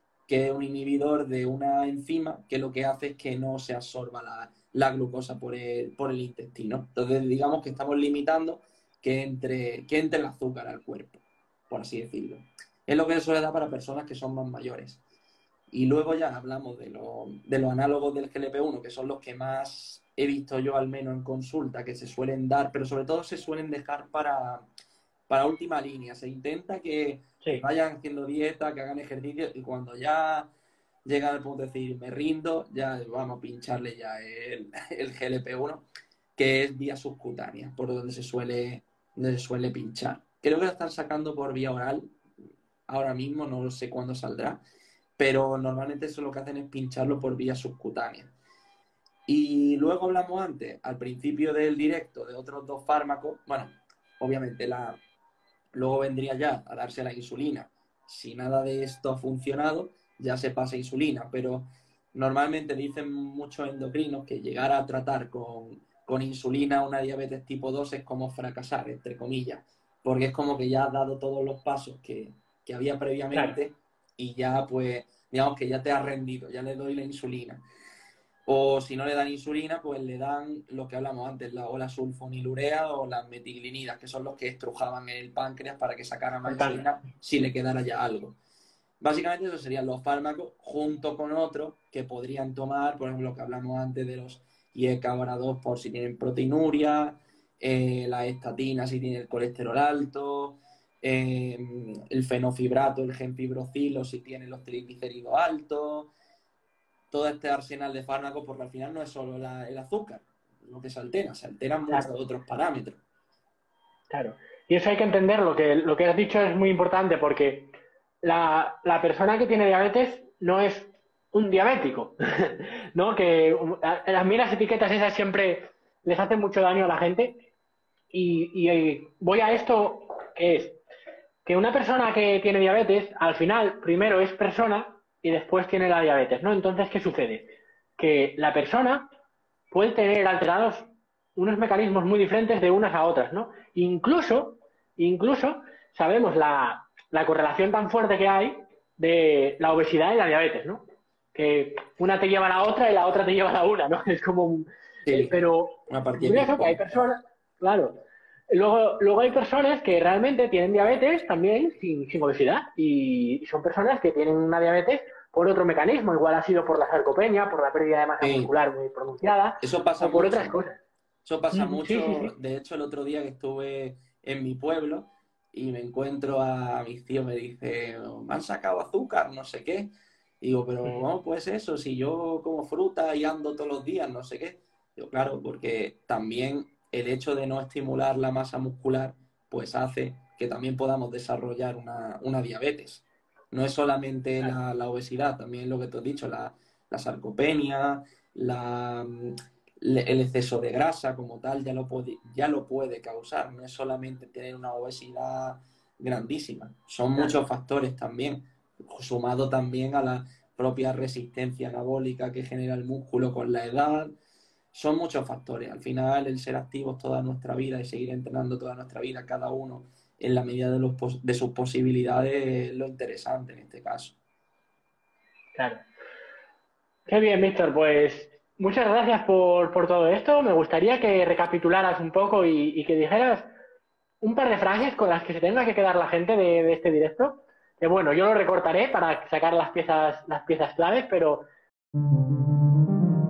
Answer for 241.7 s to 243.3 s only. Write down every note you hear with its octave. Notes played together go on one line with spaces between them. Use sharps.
D3
C3
D3
D3
D3
D#3
G3
F3
D#3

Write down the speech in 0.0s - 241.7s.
que es un inhibidor de una enzima que lo que hace es que no se absorba la, glucosa por el, por el intestino. Entonces digamos que estamos limitando que entre, que entre el azúcar al cuerpo, por así decirlo. Es lo que se suele dar para personas que son más mayores. Y luego ya hablamos de, de los análogos del GLP-1, que son los que más he visto yo al menos en consulta que se suelen dar, pero sobre todo se suelen dejar para, para última línea. Se intenta que vayan haciendo dieta, que hagan ejercicio y cuando ya llegan al punto de decir me rindo, ya vamos a pincharle ya el, el GLP-1, que es vía subcutánea, por donde se suele, donde se suele pinchar. Creo que lo están sacando por vía oral, ahora mismo no sé cuándo saldrá, pero normalmente eso lo que hacen es pincharlo por vía subcutánea. Y luego hablamos antes, al principio del directo, de otros dos fármacos. Bueno, obviamente la, luego vendría ya a darse la insulina. Si nada de esto ha funcionado, ya se pasa insulina, pero normalmente dicen muchos endocrinos que llegar a tratar con, insulina una diabetes tipo 2 es como fracasar, entre comillas, porque es como que ya has dado todos los pasos que, había previamente y ya pues, digamos que ya te has rendido, ya le doy la insulina. O si no le dan insulina, pues le dan lo que hablamos antes, la, o la sulfonilurea o las metiglinidas, que son los que estrujaban el páncreas para que sacara más insulina si le quedara ya algo. Básicamente esos serían los fármacos junto con otros que podrían tomar, por ejemplo, lo que hablamos antes de los IECA 2 por si tienen proteinuria, eh, la estatina si tienen el colesterol alto, eh, el fenofibrato, el genfibrocilo si tienen los triglicéridos altos, todo este arsenal de fármacos, porque al final no es solo el azúcar lo que se altera, se alteran muchos otros parámetros. Claro. Y eso hay que entender, lo que, lo que has dicho es muy importante porque la, persona que tiene diabetes no es un diabético, ¿no? Que mí las etiquetas esas siempre les hacen mucho daño a la gente y, y voy a esto que es que una persona que tiene diabetes al final primero es persona y después tiene la diabetes, ¿no? Entonces, ¿qué sucede? Que la persona puede tener alterados unos mecanismos muy diferentes de unas a otras, ¿no? Incluso, incluso sabemos la, correlación tan fuerte que hay de la obesidad y la diabetes, ¿no? Que una te lleva a la otra y la otra te lleva a la una, ¿no? Es como un... pero una curioso que hay personas, claro, Luego, luego hay personas que realmente tienen diabetes también sin, sin obesidad y son personas que tienen una diabetes por otro mecanismo, igual ha sido por la sarcopenia, por la pérdida de masa muscular muy pronunciada, Eso pasa o por otras cosas. Eso pasa mm, mucho. de hecho, el otro día que estuve en mi pueblo y me encuentro a mis tíos, me dice, me han sacado azúcar, no sé qué. Digo, pero ¿cómo pues eso? Si yo como fruta y ando todos los días, no sé qué. Digo, claro, porque también el hecho de no estimular la masa muscular, pues hace que también podamos desarrollar una, diabetes. No es solamente la, obesidad, también lo que te has dicho, la, sarcopenia, la, el exceso de grasa como tal ya lo, puede, ya lo puede causar. No es solamente tener una obesidad grandísima, son muchos factores también, sumado también a la propia resistencia anabólica que genera el músculo con la edad. Son muchos factores. Al final, el ser activos toda nuestra vida y seguir entrenando toda nuestra vida, cada uno en la medida de, los, de sus posibilidades, es lo interesante en este caso. Claro. Qué bien, Víctor. Pues muchas gracias por, todo esto. Me gustaría que recapitularas un poco y, que dijeras un par de frases con las que se tenga que quedar la gente de este directo bueno, yo lo recortaré para sacar las piezas, las piezas claves, pero